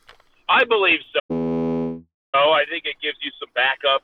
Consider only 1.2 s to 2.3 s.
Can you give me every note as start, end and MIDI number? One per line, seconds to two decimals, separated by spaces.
1.30 1.95 40